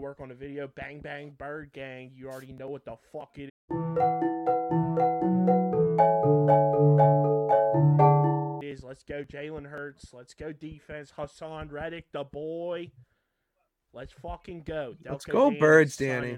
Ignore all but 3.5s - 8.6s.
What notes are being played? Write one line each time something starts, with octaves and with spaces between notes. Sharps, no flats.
E3 E4
B4 F#5
E4
B4 F#5
E3 E4
B4 F#5
F#3 E4
B4 F#5
E3 A4
C#5 E5 G#5
D3 A4
C#5 E5 G#5
D3 A4
C#5 E5 G#5
A4
C#5 E5 G#5
D3 E4
G#4 D5 F#5 A5
E4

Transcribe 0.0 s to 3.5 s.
work on a video. Bang bang bird gang! You already know what the fuck it